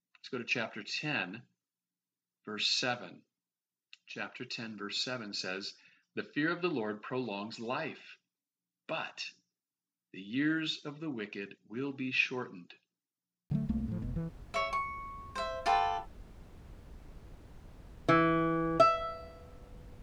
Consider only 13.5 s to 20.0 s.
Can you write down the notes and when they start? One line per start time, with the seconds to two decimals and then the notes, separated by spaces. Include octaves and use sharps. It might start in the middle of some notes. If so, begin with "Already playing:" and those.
13.51 D3 F#3 A3
13.69 C2 A3 A#3
13.88 A2 F3
14.02 F1 B2
14.16 E3
14.54 C#5 E5
14.73 C#6
15.35 C5 E5
15.66 F4 G4 A4 B4
18.09 E3
18.80 E5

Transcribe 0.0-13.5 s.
Let's go to chapter 10, verse 7. Chapter 10, verse 7 says, The fear of the Lord prolongs life, but the years of the wicked will be shortened.